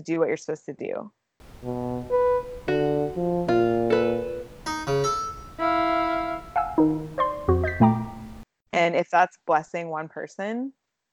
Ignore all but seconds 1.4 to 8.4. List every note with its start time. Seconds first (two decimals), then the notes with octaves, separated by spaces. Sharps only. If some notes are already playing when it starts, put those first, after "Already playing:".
1.64 B2
2.11 B4
2.68 D3 F#4
3.17 F3
3.48 A#2 F4
3.90 A4 B4
4.66 D#4
4.87 C#3
5.04 A4
5.59 E4 F5
6.56 F5 F#5 G#5 E6
6.78 D#3 D#4
7.18 C5 D5 C6
7.48 F2 F#4 C5
7.64 D#5 G6 A6 B6
7.80 A#2 A3 G5 A#5 D6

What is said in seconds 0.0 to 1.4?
do what you're supposed to do?